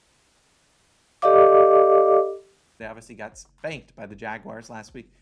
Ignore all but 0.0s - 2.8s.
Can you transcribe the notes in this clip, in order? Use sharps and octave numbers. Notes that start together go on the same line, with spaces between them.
G4 A4 D5 D#5 F5 D6